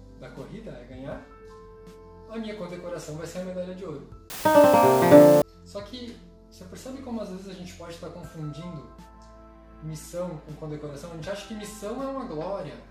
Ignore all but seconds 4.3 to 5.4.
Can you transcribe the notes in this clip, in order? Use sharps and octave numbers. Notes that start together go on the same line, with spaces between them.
D#4
D4
C4
A#3
C3
F3
D3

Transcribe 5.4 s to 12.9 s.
Só que você percebe como às vezes a gente pode estar confundindo missão com condecoração, a gente acha que missão é uma glória,